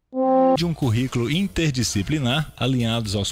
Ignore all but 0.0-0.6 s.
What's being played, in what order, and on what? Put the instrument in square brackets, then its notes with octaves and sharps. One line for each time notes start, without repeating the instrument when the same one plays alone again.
[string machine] F3 A#3 F4 A#4 C#5 [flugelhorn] C4